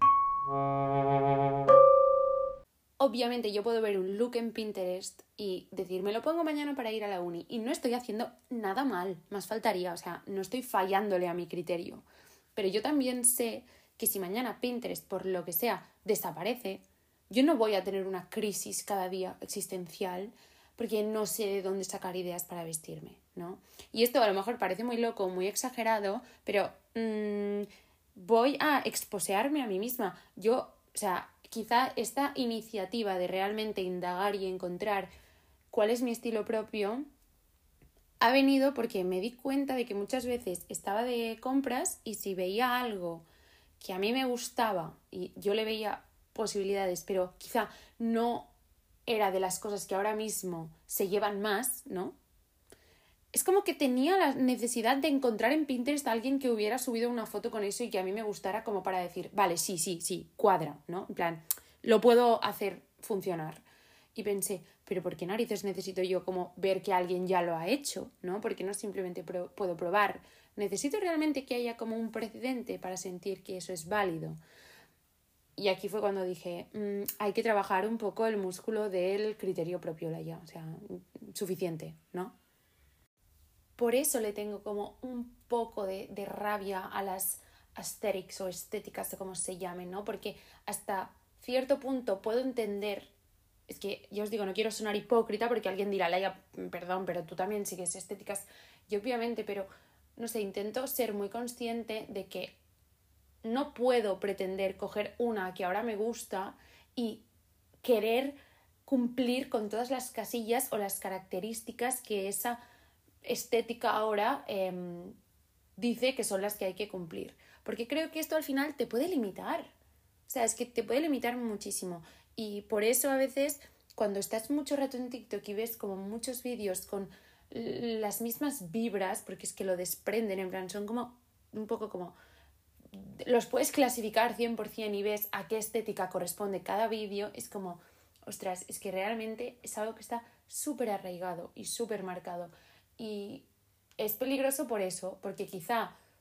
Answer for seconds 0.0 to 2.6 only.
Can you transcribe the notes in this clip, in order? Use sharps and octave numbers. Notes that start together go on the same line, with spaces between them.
C#6
C#3
C5 C#5 D6